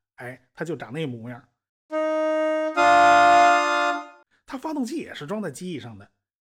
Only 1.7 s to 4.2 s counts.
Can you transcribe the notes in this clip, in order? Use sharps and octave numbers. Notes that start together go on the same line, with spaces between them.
D#4
D4 F4 F5 D#6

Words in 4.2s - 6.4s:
它发动机也是装在机翼上的，